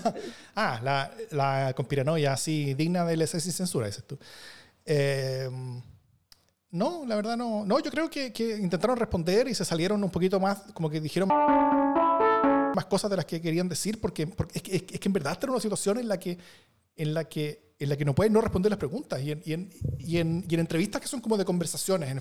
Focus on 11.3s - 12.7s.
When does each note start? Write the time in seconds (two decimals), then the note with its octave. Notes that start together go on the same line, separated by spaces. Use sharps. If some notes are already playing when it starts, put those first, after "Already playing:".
Already playing: D4
11.48 C#4
11.72 C#4
11.96 E4
12.20 A4
12.44 C#4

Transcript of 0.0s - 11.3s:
ah, la, la conspiranoia así digna del exceso y censura, dices tú. Eh, no, la verdad no. No, yo creo que, intentaron responder y se salieron un poquito más, como que dijeron